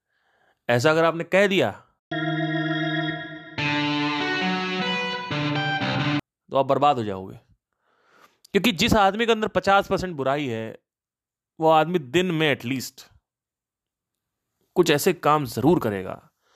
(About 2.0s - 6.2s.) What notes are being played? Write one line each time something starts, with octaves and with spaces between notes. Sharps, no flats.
D#3 E4 F5 G#6 A#6
D3
F#4
F#3
B4
D3
G5
C2
D3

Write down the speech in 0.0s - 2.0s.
ऐसा अगर आपने कह दिया